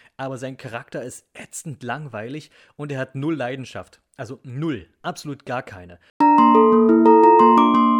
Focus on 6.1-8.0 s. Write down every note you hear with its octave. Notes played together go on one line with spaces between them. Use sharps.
D4 A#5
A#3 C6
A4
A#3
E4
A4 A#5
F4 A#5
A#3 C6
D4 D6
A#3 C6